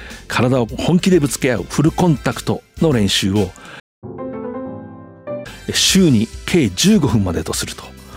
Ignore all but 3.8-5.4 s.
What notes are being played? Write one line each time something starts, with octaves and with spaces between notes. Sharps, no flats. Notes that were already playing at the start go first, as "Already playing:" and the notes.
E1 D2 C3 F3 A3
C4 C5
A3 A4
B3 B4
C4 C5
A1 G2 E3
B2 G3 D4 D5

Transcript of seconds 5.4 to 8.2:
週に計15分までとするという